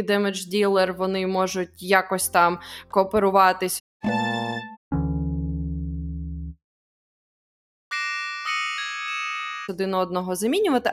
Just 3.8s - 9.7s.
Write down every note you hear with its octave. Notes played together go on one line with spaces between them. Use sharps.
A#2 G#3 A3 B4 A5 A6
D2 D3 E3 C#4
D6 F#6 A#6 C7 D7 E7
D#6 E6 A#6 C#7 D#7 F#7
G#6
E7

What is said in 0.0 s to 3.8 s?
damage dealer, вони можуть якось там кооперуватись